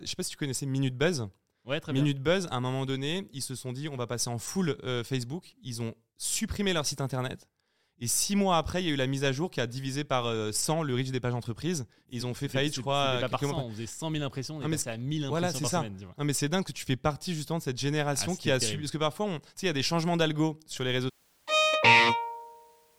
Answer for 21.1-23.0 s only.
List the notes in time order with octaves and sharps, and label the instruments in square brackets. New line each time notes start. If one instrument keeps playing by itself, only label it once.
[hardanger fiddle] D#5
[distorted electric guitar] A#2 [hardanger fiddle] A#4